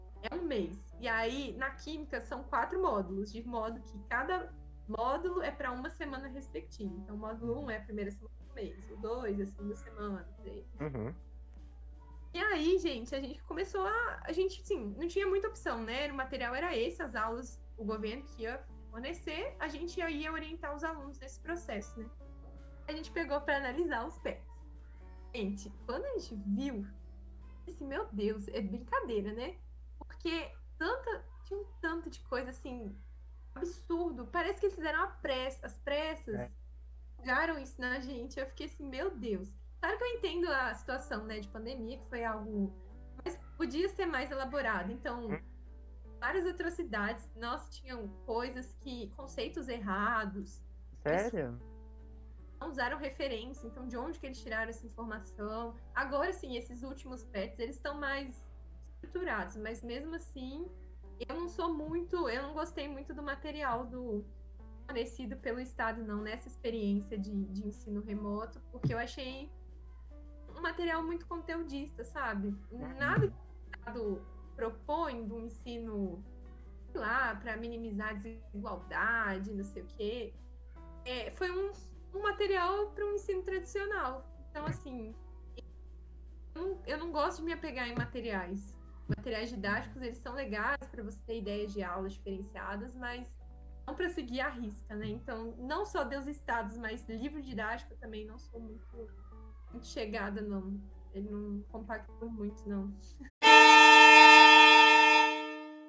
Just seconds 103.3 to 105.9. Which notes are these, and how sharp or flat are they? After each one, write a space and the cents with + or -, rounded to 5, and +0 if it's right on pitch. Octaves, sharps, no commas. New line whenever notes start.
D#4 -30 A4 +25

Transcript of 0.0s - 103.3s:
é um mês. E aí, na química, são quatro módulos, de modo que cada módulo é para uma semana respectiva. Então, módulo 1 um é a primeira semana mês, o 2 é a segunda semana, o 3. Uhum. E aí, gente, a gente começou a. A gente, sim, não tinha muita opção, né? O material era esse, as aulas, o governo que ia fornecer, a gente ia orientar os alunos nesse processo, né? A gente pegou para analisar os pés. Gente, quando a gente viu, assim, meu Deus, é brincadeira, né? Porque tanta, tinha um tanto de coisa assim, absurdo. Parece que eles fizeram a pressa, as pressas. É. Jogaram isso na gente. Eu fiquei assim, meu Deus. Claro que eu entendo a situação, né, de pandemia, que foi algo. Mas podia ser mais elaborado. Então, hum. várias atrocidades. Nossa, tinham coisas que. conceitos errados. Sério? Não usaram referência. Então, de onde que eles tiraram essa informação? Agora sim, esses últimos pets, eles estão mais estruturados, mas mesmo assim, eu não sou muito, eu não gostei muito do material do fornecido pelo Estado, não, nessa experiência de, de ensino remoto, porque eu achei um material muito conteudista, sabe? Nada que o Estado propõe do ensino, lá, para minimizar a desigualdade, não sei o quê. É, foi um, um material para um ensino tradicional. Então, assim, eu não, eu não gosto de me apegar em materiais materiais didáticos, eles são legais para você ter ideias de aulas diferenciadas, mas não para seguir a risca, né? Então, não só Deus Estados, mas livro didático também não sou muito, muito chegada, não. Ele não compactou muito, não.